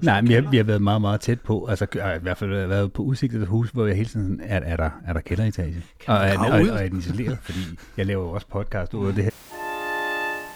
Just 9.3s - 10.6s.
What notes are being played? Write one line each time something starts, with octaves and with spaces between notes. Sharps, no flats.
D4 F4 G#4 D#5 A5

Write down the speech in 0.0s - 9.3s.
Nej, men jeg, vi har været meget, meget tæt på. Altså, jeg har i hvert fald været på udsigt af et hus, hvor jeg hele tiden sådan, er, er, der, er der kælderetage? Og er, ud? og, og er den isoleret? Fordi jeg laver jo også podcast ud af det her.